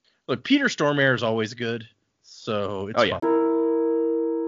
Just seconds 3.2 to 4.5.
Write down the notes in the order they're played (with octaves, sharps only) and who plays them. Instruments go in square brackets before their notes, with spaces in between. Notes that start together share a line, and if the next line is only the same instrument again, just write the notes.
[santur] E4 A#4